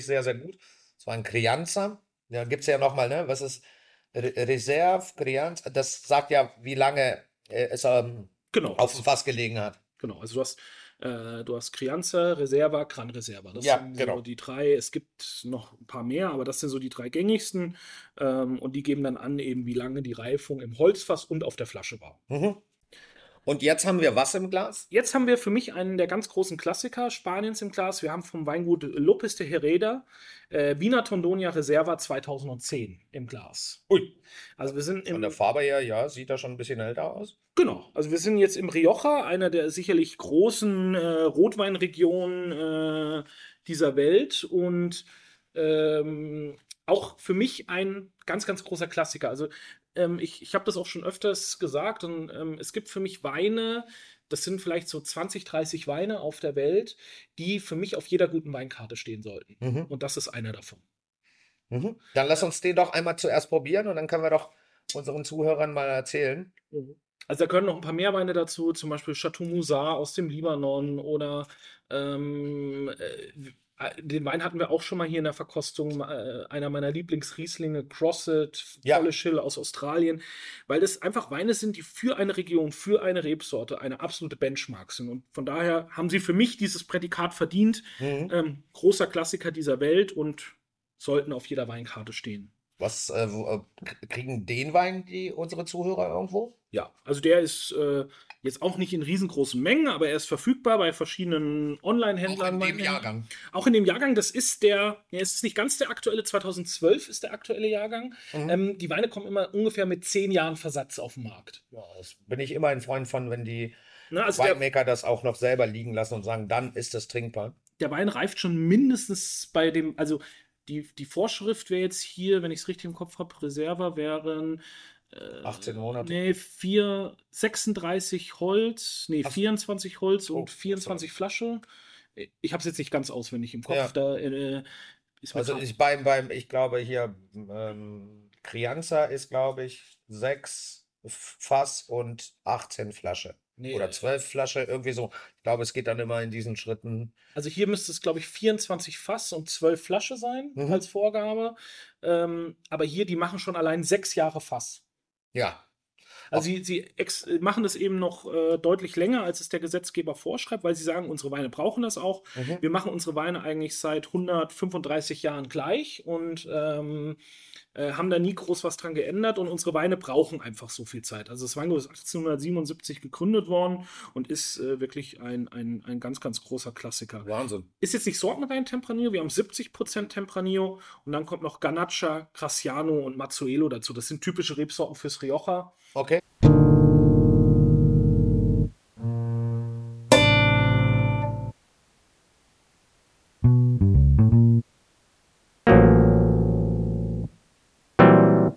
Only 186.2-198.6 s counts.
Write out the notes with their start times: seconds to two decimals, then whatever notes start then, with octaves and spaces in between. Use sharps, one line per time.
186.43 G1 A#2 D3 D#3
188.99 A#2
190.12 A1 C3 D4
193.44 B2
193.81 G2
193.94 C#2
194.19 A2
194.32 A#2
195.67 A1 F3 F#3 A#3
197.99 A#2 E3 F#3 G3 C4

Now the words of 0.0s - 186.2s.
sehr, sehr gut. Es war ein Crianza. Da gibt's ja nochmal, ne? Was ist Re Reserve, Crianza? Das sagt ja, wie lange äh, es ähm, Genau. auf dem Fass gelegen hat. Genau, also du hast, äh, du hast Crianza, Reserva, Gran Reserva. Das Ja, sind genau. so die drei. Es gibt noch ein paar mehr, aber das sind so die drei gängigsten. Ähm, und die geben dann an, eben wie lange die Reifung im Holzfass und auf der Flasche war. Mhm. Und jetzt haben wir was im Glas? Jetzt haben wir für mich einen der ganz großen Klassiker Spaniens im Glas. Wir haben vom Weingut Lopez de Hereda äh, Vina Tondonia Reserva 2010 im Glas. Ui. Also wir sind Von im der Farbe her, ja, sieht da schon ein bisschen älter aus. Genau, also wir sind jetzt im Rioja, einer der sicherlich großen äh, Rotweinregionen äh, dieser Welt und ähm, auch für mich ein ganz, ganz großer Klassiker. Also ähm, ich, ich habe das auch schon öfters gesagt und ähm, es gibt für mich Weine, das sind vielleicht so 20, 30 Weine auf der Welt, die für mich auf jeder guten Weinkarte stehen sollten. Mhm. Und das ist einer davon. Mhm. Dann lass uns den doch einmal zuerst probieren und dann können wir doch unseren Zuhörern mal erzählen. Also da können noch ein paar mehr Weine dazu, zum Beispiel Chateau Moussard aus dem Libanon oder ähm, äh, den Wein hatten wir auch schon mal hier in der Verkostung, äh, einer meiner Lieblingsrieslinge, Crosset, Ja. Polish Hill aus Australien, weil das einfach Weine sind, die für eine Region, für eine Rebsorte eine absolute Benchmark sind. Und von daher haben sie für mich dieses Prädikat verdient. Mhm. Ähm, großer Klassiker dieser Welt und sollten auf jeder Weinkarte stehen. Was äh, wo, äh, kriegen den Wein die unsere Zuhörer irgendwo? Ja, also der ist äh, jetzt auch nicht in riesengroßen Mengen, aber er ist verfügbar bei verschiedenen Online-Händlern. Jahrgang. Auch in dem Jahrgang, das ist der, ja, es ist nicht ganz der aktuelle, 2012 ist der aktuelle Jahrgang. Mhm. Ähm, die Weine kommen immer ungefähr mit zehn Jahren Versatz auf den Markt. Ja, das bin ich immer ein Freund von, wenn die Ne, also Winemaker das auch noch selber liegen lassen und sagen, dann ist das trinkbar. der Wein reift schon mindestens bei dem, also die, die Vorschrift wäre jetzt hier, wenn ich es richtig im Kopf habe, Reserva wären 18 Monate. Nee, vier, 36 Holz, nee, Ach. 24 Holz Oh, und 24 Flasche. Ich habe es jetzt nicht ganz auswendig im Kopf. Ja. Da äh, Also ich beim, beim, ich glaube hier, ähm, Crianza ist, glaube ich, sechs Fass und 18 Flasche. Nee, Oder 12 Flasche, irgendwie so. Ich glaube, es geht dann immer in diesen Schritten. Also hier müsste es, glaube ich, 24 Fass und 12 Flasche sein Mhm. als Vorgabe. Ähm, aber hier, die machen schon allein sechs Jahre Fass. Ja. Also sie, sie ex machen das eben noch äh, deutlich länger, als es der Gesetzgeber vorschreibt, weil sie sagen, unsere Weine brauchen das auch. Mhm. Wir machen unsere Weine eigentlich seit 135 Jahren gleich und ähm, äh, haben da nie groß was dran geändert und unsere Weine brauchen einfach so viel Zeit. Also das Weingut ist 1877 gegründet worden und ist äh, wirklich ein, ein, ein ganz, ganz großer Klassiker. Wahnsinn. Ist jetzt nicht sortenrein Tempranillo, wir haben 70% Tempranillo und dann kommt noch Ganacha, Graciano und Mazzuelo dazu. Das sind typische Rebsorten fürs Rioja, Okay.